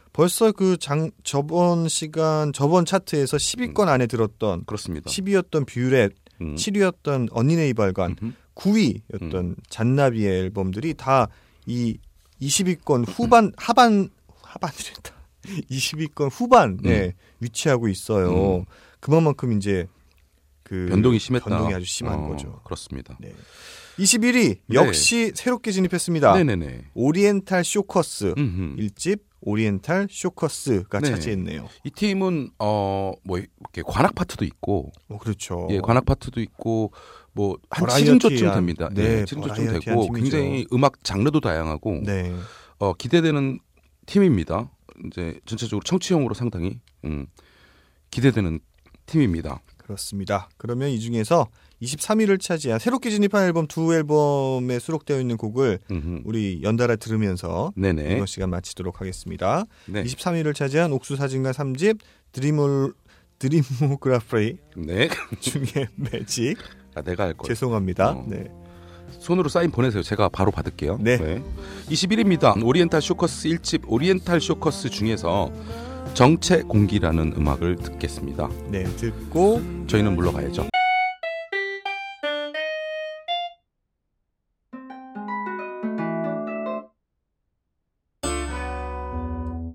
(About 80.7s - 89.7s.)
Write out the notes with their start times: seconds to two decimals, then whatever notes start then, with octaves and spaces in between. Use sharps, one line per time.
80.74 F#5
81.23 E5
81.52 G4
81.86 G5
82.23 D4
82.55 D#5
83.28 F5
84.73 C4
84.90 G5
85.15 G#3
85.28 B5
85.46 F#4
85.59 D#5
85.83 A3
85.98 E3
86.24 D4
86.47 E5
86.66 C5
88.24 C#2 A3 D4 F4
88.48 F#3 B3 B4
89.12 E2